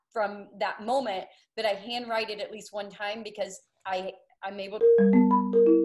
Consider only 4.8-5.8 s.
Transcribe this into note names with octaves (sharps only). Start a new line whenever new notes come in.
A#4
G3
B3
B5
A#4
E4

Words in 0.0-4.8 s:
from that moment, but I handwrite it at least one time because I I'm able